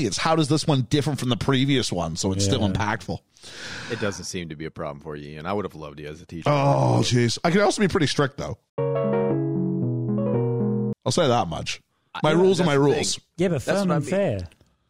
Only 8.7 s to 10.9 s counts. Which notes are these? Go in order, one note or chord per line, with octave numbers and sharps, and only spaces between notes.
C#3 A#4 C#5
C#5 E5
G#3
F#4 A#4
C#3 E4 G#4
F#3
B2
G#3
C#5
B4
B2 F#4 A#4
G#3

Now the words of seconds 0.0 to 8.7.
It's how does this one differ from the previous one? So it's still impactful. It doesn't seem to be a problem for you, and I would have loved you as a teacher. Oh, jeez. I can also be pretty strict though.